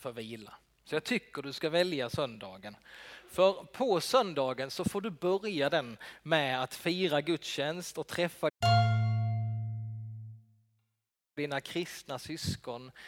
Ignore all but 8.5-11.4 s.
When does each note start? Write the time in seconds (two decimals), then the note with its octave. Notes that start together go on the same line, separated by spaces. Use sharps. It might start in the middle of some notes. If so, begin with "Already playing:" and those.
8.62 A2 F5 C#6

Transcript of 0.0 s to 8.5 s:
för vila. Så jag tycker du ska välja söndagen. För på söndagen så får du börja den med att fira gudstjänst och träffa